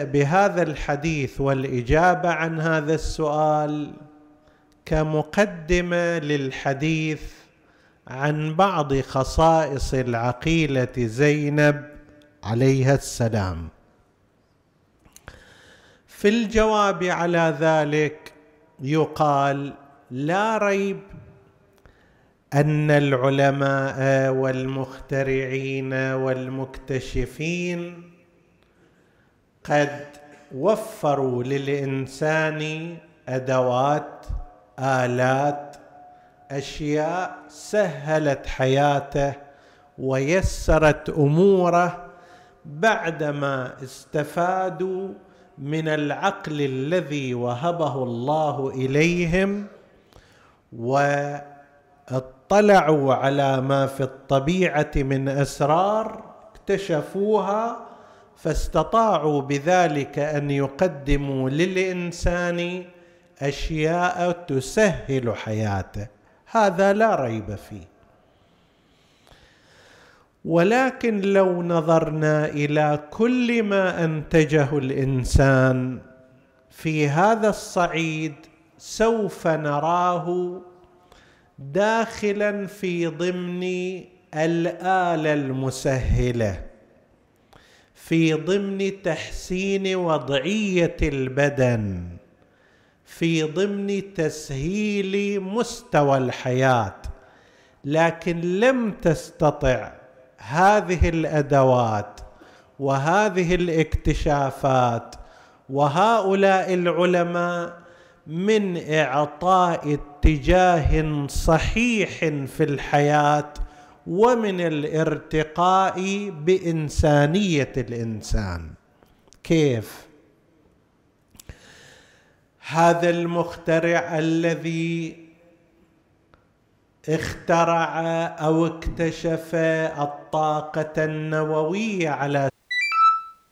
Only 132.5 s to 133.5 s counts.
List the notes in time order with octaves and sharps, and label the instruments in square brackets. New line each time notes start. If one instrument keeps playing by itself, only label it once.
[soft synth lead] B6
D7
E6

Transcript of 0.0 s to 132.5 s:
بهذا الحديث والإجابة عن هذا السؤال كمقدمة للحديث عن بعض خصائص العقيلة زينب عليها السلام. في الجواب على ذلك يقال لا ريب أن العلماء والمخترعين والمكتشفين قد وفروا للإنسان أدوات آلات أشياء سهلت حياته ويسرت أموره بعدما استفادوا من العقل الذي وهبه الله إليهم واطلعوا على ما في الطبيعة من أسرار اكتشفوها فاستطاعوا بذلك أن يقدموا للإنسان أشياء تسهل حياته. هذا لا ريب فيه. ولكن لو نظرنا إلى كل ما أنتجه الإنسان في هذا الصعيد سوف نراه داخلا في ضمن الآلة المسهلة في ضمن تحسين وضعية البدن في ضمن تسهيل مستوى الحياة لكن لم تستطع هذه الأدوات وهذه الاكتشافات وهؤلاء العلماء من إعطاء اتجاه صحيح في الحياة ومن الارتقاء بإنسانية الإنسان. كيف؟ هذا المخترع الذي اخترع أو اكتشف الطاقة النووية على